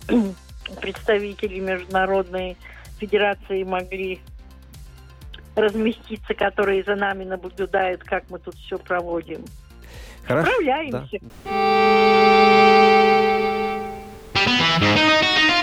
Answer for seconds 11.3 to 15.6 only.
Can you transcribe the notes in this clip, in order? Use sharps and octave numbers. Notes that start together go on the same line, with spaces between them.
G#3 G4 A4
G3
B3
E3
G#2
D#4
D#4
F#4
D#4
F4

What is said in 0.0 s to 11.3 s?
представители Международной Федерации могли разместиться, которые за нами наблюдают, как мы тут все проводим. Хорошо. Справляемся.